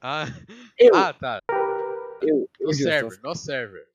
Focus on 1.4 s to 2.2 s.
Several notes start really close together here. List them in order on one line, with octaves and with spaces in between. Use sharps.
A#4 G4 B4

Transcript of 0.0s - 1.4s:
Ah. Eu, ah, tá.